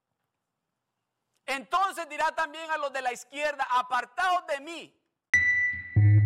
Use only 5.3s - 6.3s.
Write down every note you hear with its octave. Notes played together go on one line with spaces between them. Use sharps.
B6
G#2